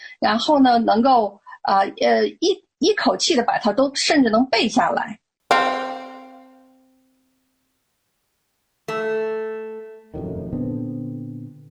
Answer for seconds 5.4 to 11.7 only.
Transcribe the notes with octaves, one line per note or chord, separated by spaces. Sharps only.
C4 F5
A3
F1 F#2 A2 D#3
A#2 D3 B3 C4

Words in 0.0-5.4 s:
然后呢能够啊呃一一口气的把它都甚至能背下来。